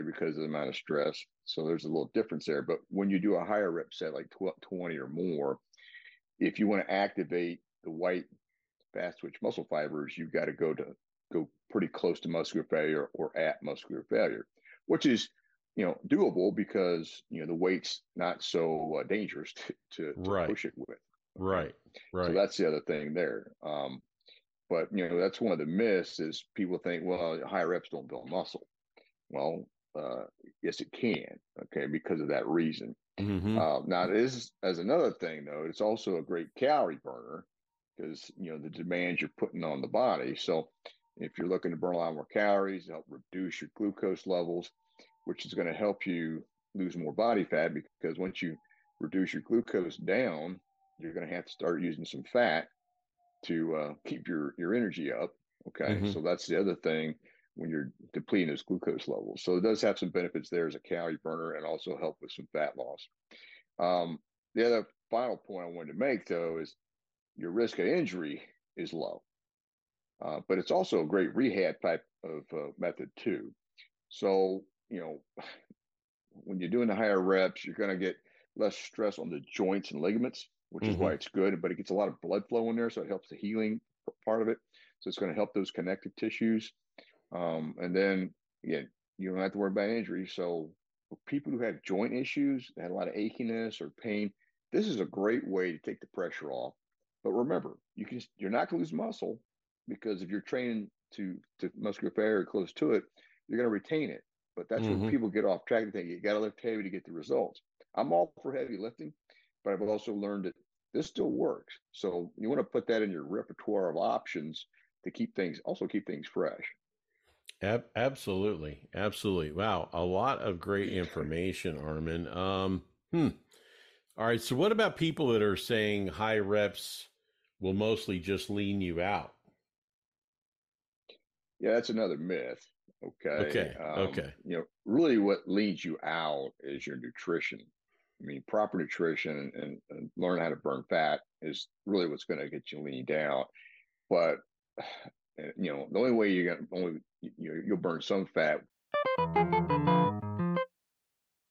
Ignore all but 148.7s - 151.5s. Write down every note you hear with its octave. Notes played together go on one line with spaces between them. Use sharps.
D5
C5
E2 B4
F3 G#4
E2 A4
D3 B4
F3 B4
G#2
G#2
F3
C5